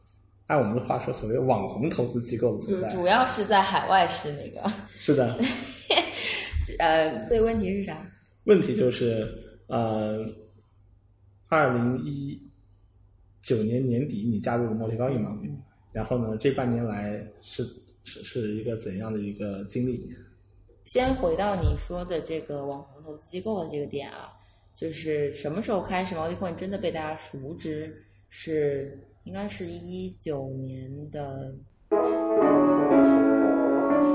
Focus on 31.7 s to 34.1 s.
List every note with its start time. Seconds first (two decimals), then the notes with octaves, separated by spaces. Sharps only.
31.91 G#3 E4 G#4
31.99 B3
32.04 A3
32.29 A3
32.37 G#4
32.41 G#3 D4 F#4
32.54 F#3
32.66 F#3
32.79 D3
32.91 C#3 C#4 E4
33.04 C#3
33.16 A2
33.28 A2
33.40 G#2
33.53 B2
33.65 C#3
33.78 F#3
33.90 D4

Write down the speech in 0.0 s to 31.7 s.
按我们的话说，所谓网红投资机构的存在。主要是在海外是那个。是的。呃，所以问题是啥？问题就是呃，二零一。九年年底，你加入了莫力高印嘛？嗯。然后呢，这半年来是是是一个怎样的一个经历？先回到你说的这个网红投资机构的这个点啊，就是什么时候开始 Multicoin 真的被大家熟知？是应该是一九年的